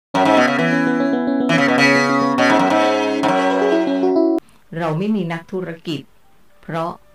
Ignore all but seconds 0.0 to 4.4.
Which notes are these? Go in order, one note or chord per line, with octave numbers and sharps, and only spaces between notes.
F#2 C#4
G#2
B2 B3
C#3
E3 B3
C#4
B3
C#4
B3
C#4
B3
E3
C#3 C#4
B2 B3
C#3 C#4
B3
C#4
B3
B2 C#4
G#2
F#2
G#2
G#2
F#2 C#5
C#5
B4
G#4
E4
C#4
F#4
E4